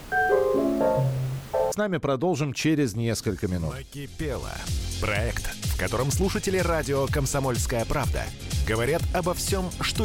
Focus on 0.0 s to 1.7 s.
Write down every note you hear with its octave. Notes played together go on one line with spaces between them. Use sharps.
A4 F#5 G6
G4 G#4 A#4 C5 D5 C6
A3 C#4 F4 C#5 D5 E5
A#4 C5 C#5 D#5 F5 A5
C3
A4 C5 D5 E5 G5 A5